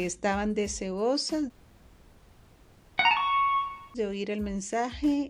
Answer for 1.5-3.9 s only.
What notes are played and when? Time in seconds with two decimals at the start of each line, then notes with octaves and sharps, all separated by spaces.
2.99 F#5
3.05 A#5
3.11 A5
3.17 C#6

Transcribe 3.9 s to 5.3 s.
de oír el mensaje